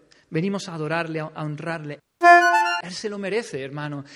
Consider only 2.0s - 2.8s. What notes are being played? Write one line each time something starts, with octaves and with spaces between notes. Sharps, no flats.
F4
F#6
A5
F6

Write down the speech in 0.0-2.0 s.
Venimos a adorarle, a honrarle.